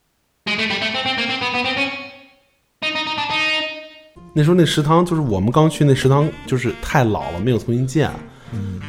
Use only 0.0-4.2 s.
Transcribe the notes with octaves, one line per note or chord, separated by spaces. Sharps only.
G#3
A3
G3
A3
C4
C4
A#3
C4
B3
B3
C4
C#4
D#4
D#4
D#4
D4
D#4